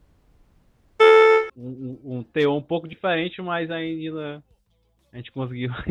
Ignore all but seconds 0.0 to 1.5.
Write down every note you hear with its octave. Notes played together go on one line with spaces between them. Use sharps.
A4